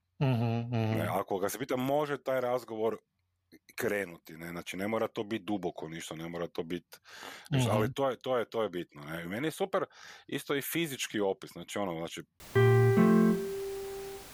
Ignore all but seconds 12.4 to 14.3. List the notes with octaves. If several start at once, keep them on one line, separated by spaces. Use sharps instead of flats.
A#2 G4
F3 A3